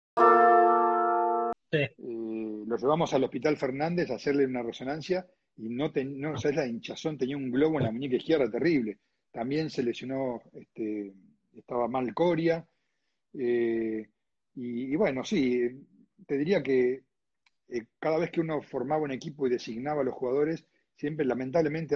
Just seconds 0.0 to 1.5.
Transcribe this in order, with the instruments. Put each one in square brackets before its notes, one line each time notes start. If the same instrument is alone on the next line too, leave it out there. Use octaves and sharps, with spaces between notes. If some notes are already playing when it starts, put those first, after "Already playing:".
[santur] A#3 F4 A4